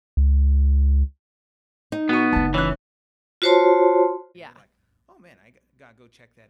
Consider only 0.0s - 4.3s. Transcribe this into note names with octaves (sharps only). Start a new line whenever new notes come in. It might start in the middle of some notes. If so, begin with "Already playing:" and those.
C#2
D#4
B2 B3 C#6
F#1 A3 A5
E3 C#4 F#6
F4 F#4 C5 C#5 A5 C6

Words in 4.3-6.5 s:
Yeah. Like, oh man, I got, gotta go check that